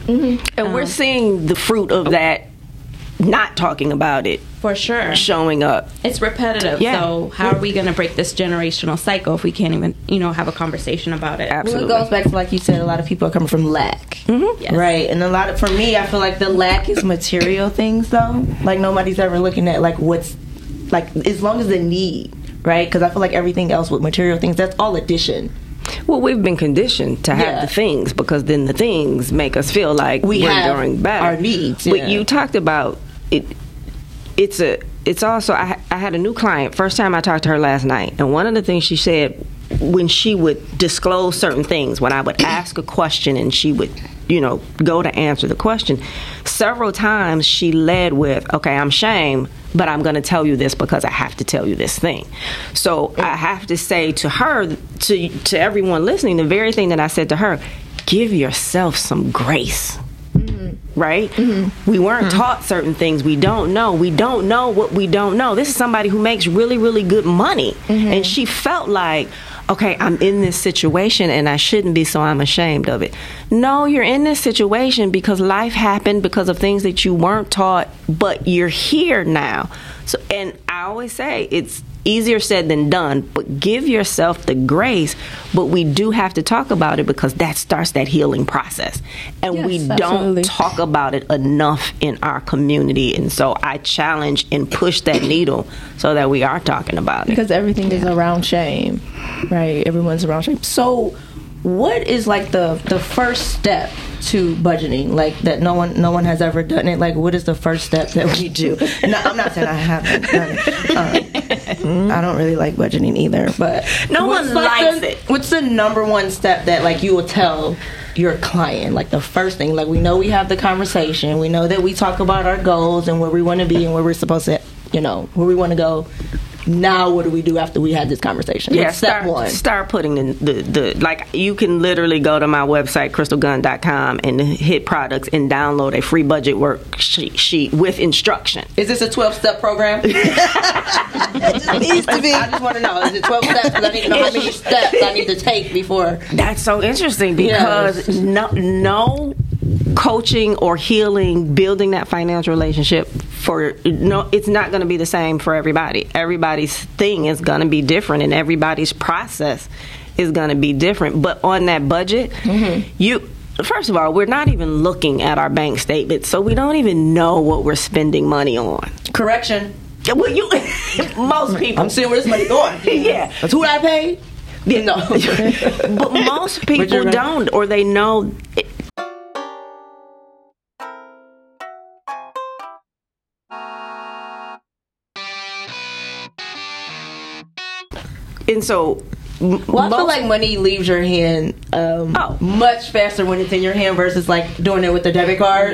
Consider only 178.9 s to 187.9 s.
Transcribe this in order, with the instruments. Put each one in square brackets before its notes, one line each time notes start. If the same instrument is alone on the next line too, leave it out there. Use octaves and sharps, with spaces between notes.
[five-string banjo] F4 F#4 D5 F5
C#4 D4 G4 A#4 C#5
[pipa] C4 E4 A4 A#4
F#4 E5
C3 F3 G#5 C#6
C5
E4 G4
[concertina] A3 B3 F#4 G#5 A#5 F6
[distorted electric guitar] G4 D5
B1 B4
F#4 G#4
D4 G4
D#2 D#3
F#4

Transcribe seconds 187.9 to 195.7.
And so, Well, I feel like money leaves your hand um, Oh. much faster when it's in your hand versus like doing it with the debit card.